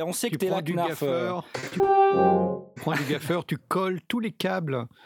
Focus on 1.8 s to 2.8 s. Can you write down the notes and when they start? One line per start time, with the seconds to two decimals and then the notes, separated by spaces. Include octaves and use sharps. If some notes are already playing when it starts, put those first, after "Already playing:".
Already playing: G4 G5
2.12 F#2 C#3 F3 G#3 C4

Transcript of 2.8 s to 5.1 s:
prends du gaffeur, tu colles tous les câbles